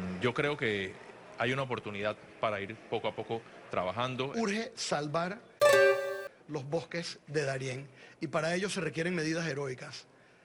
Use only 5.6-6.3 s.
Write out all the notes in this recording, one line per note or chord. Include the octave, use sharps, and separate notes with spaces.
G4 C#5 D5 A5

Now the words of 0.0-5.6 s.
yo creo que hay una oportunidad para ir poco a poco trabajando. Urge salvar